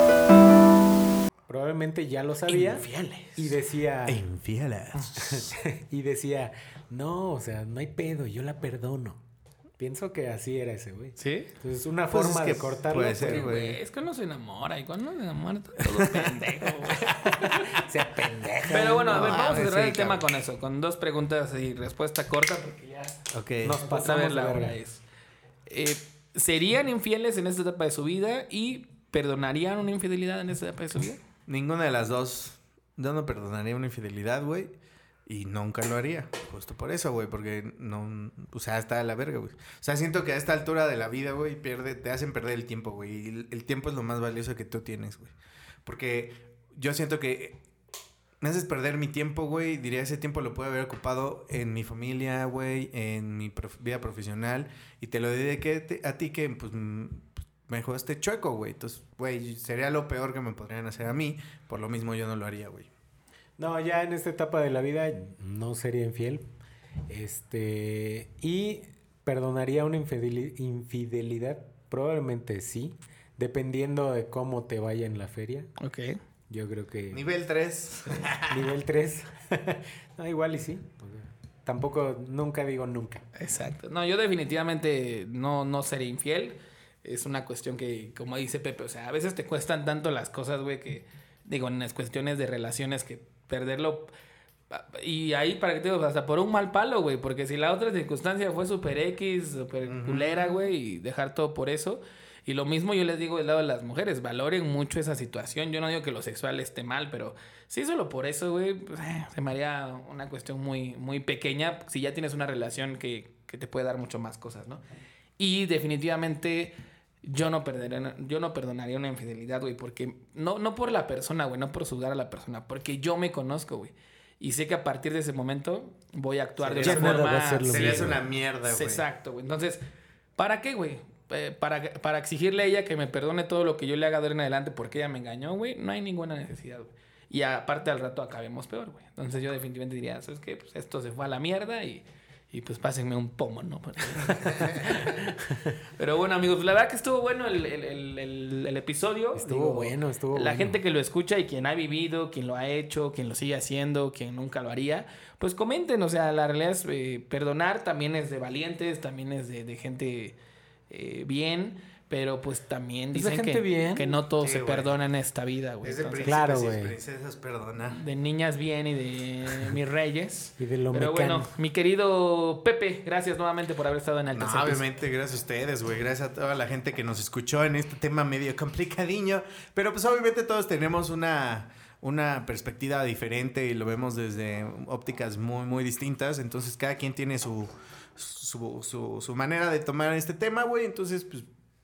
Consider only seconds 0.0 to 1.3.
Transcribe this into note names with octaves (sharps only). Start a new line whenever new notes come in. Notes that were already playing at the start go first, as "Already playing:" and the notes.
Already playing: E2 D5
B4
G3 E4
D4